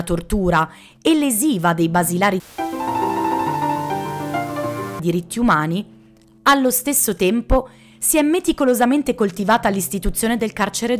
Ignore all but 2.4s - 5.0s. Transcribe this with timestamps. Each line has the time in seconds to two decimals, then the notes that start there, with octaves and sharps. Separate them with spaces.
2.58 E4 G5
2.73 C4
2.80 A5
2.87 A#2 A#5
2.95 A5
3.02 G3 A#5
3.09 A5
3.16 E4 A#5
3.24 A5
3.31 C4 A#5
3.39 A5
3.46 D3 A#5
3.54 A5
3.61 D4 A#5
3.69 A5
3.76 D3
3.90 G3 G5
4.05 D3
4.20 D4
4.34 A#2 F5
4.49 D4
4.56 D5
4.63 A#2
4.78 G3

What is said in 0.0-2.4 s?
tortura e lesiva dei basilari